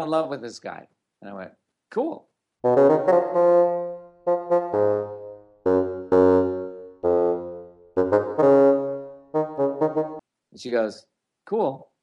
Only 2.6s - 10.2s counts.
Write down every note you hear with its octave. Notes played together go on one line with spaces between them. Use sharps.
B2
C#3
D#3
F#3
F3
F3
F3
F3
G#2
F#2
F#2
F2
F#2
G#2
D#3
C#3
D#3
C#3
D#3
D#3